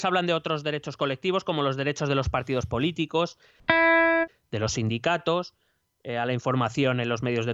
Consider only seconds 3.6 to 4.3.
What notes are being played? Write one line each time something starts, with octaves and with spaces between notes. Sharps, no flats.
E4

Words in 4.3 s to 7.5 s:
de los sindicatos, a la información en los medios de